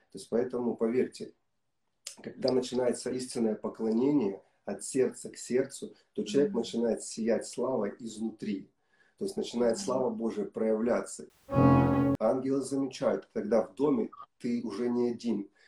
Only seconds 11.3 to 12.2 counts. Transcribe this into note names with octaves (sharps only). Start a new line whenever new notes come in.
F1 C#4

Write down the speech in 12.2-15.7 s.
Ангелы замечают, когда в доме ты уже не один,